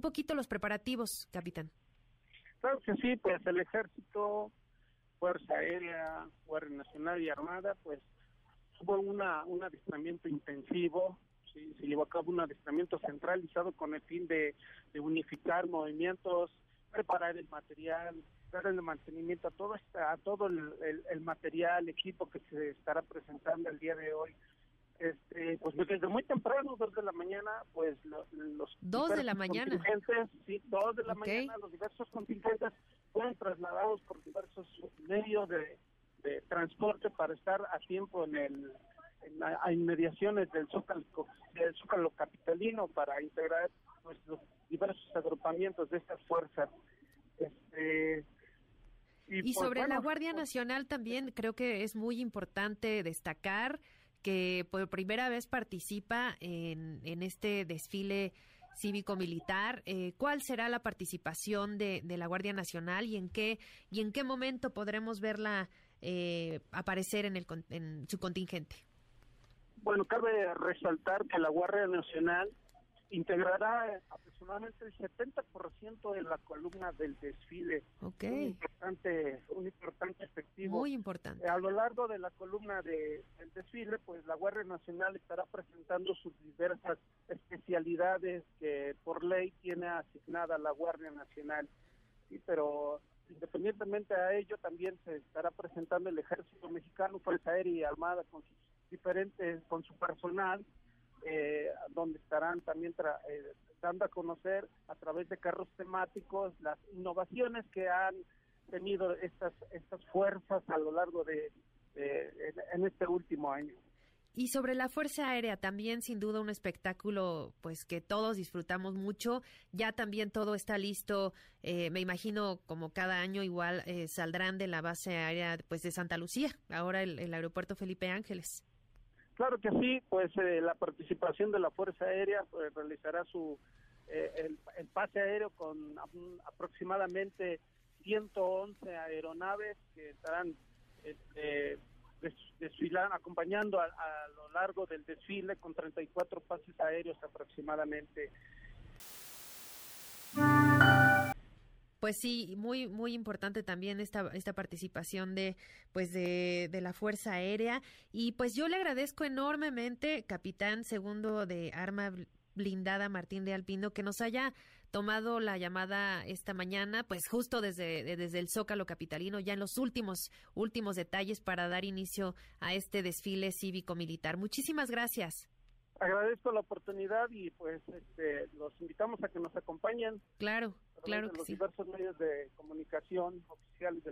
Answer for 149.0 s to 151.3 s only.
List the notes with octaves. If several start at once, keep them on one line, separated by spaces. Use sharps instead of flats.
G#2 C3 D4 D5
G5 F#6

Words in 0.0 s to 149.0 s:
poquito los preparativos, capitán. Claro que sí, pues el ejército, Fuerza Aérea, Guardia Nacional y Armada, pues hubo una, un adiestramiento intensivo, sí, se llevó a cabo un adiestramiento centralizado con el fin de, de unificar movimientos, preparar el material, dar el mantenimiento a todo esta, a todo el, el- el material, equipo que se estará presentando el día de hoy. Este, pues desde muy temprano, dos de la mañana, pues lo- los Dos de la mañana. sí, dos de la Ok. mañana, los diversos contingentes fueron trasladados por diversos medios de, de transporte para estar a tiempo en el en la a inmediaciones del Zócalo, del Zócalo capitalino para integrar nuestros diversos agrupamientos de estas fuerzas. Este, Y pues, sobre la Guardia pues, Nacional también creo que es muy importante destacar que por primera vez participa en, en este desfile cívico-militar. Eh, ¿Cuál será la participación de, la Guardia Nacional y en qué y en qué momento podremos verla eh, aparecer en, el, en su contingente? Bueno, cabe resaltar que la Guardia Nacional integrará aproximadamente el 70% de la columna del desfile. Ok. Un importante, un importante efectivo. Muy importante. A lo largo de la columna de, del desfile, pues la Guardia Nacional estará presentando sus diversas especialidades que por ley tiene asignada la Guardia Nacional. Sí, pero independientemente a ello, también se estará presentando el Ejército Mexicano, Fuerza Aérea y Armada con sus diferentes, con su personal, eh, donde estarán también eh, dando a conocer a través de carros temáticos las innovaciones que han tenido estas estas fuerzas a lo largo de, en, este último año. Y sobre la Fuerza Aérea, también sin duda un espectáculo pues que todos disfrutamos mucho. Ya también todo está listo. Eh, me imagino como cada año igual eh, saldrán de la base aérea pues de Santa Lucía, ahora el, aeropuerto Felipe Ángeles. Claro que sí, pues eh, la participación de la Fuerza Aérea pues, realizará su el, el, pase aéreo con aproximadamente 111 aeronaves que estarán este, desfilan, acompañando a, lo largo del desfile con 34 pases aéreos aproximadamente.